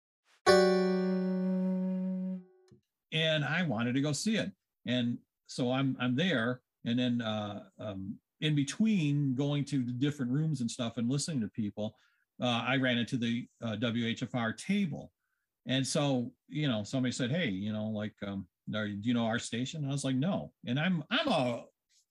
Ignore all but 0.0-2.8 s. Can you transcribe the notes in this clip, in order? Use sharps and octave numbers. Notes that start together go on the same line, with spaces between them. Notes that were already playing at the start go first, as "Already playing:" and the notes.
F#3 F#4 G4 D5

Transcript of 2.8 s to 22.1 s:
and i wanted to go see it. And so i'm i'm there. And then uh um in between going to the different rooms and stuff and listening to people uh, i ran into the uh, whfr table and so, you know, somebody said, "Hey, you know, like, um, are, do you know our station?" I was like, "No." And I'm I'm a